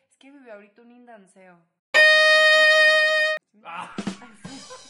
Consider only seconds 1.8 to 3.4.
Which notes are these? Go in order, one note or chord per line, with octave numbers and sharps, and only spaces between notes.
D#5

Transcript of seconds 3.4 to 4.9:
¿Sí me- Ah.